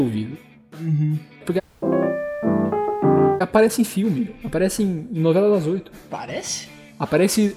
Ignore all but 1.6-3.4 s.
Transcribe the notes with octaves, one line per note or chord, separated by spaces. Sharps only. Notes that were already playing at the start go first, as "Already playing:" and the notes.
E3 G3 C4 F4 C5
C#5
D5
G2 E3 A3
G#4
G#4
F2 D3 G3 G4
G4